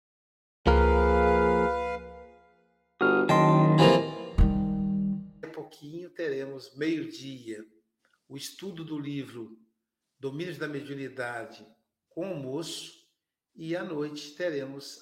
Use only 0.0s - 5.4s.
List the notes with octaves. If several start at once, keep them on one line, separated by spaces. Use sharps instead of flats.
C#2 F3 A#3 G#4 A#4 B4 F5
G1 F#4 D#6 F6
F#1 D#3 F#3 D#5 G5 A5 C6
C3 E3 F3 A#3
D#3 G3